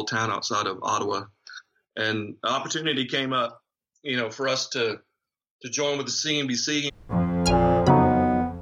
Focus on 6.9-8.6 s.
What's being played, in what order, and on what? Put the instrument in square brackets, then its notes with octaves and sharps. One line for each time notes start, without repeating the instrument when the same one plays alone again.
[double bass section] F2
[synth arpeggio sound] A1 G#5 F6 [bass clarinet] A#2
[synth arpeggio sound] C#3 B5 [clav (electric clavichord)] F#3 D#4 [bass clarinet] B3